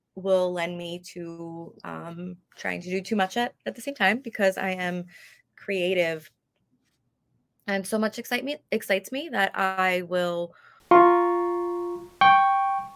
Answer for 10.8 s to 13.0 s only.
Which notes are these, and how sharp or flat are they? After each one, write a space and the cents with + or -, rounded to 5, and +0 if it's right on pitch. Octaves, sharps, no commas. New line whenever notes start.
F4 +0 A#5 +0 C#6 +0
G5 +0 C#6 +0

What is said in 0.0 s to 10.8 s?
will lend me to um, trying to do too much at, at the same time because I am creative and so much excite me excites me that I will